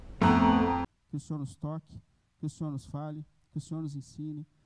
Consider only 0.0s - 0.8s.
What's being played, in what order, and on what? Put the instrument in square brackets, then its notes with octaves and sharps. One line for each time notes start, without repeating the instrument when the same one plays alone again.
[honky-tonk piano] F2 A#5 [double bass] A2 C4 [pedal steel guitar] A3 B3 F#5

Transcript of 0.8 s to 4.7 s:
que o Senhor nos toque, que o Senhor nos fale, que o Senhor nos ensine,